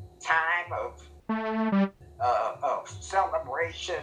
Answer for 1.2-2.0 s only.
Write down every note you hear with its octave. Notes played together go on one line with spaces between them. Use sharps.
A3
G3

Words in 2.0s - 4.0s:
uh, of celebration.